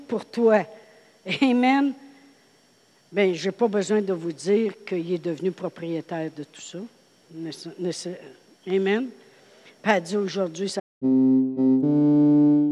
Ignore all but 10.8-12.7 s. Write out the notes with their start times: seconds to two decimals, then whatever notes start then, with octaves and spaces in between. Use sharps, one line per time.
11.02 C3
11.57 C3
11.83 D3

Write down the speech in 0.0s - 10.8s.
pour toi. Amen. Bien, je n'ai pas besoin de vous dire qu'il est devenu propriétaire de tout ça. Amen. Puis elle dit aujourd'hui, ça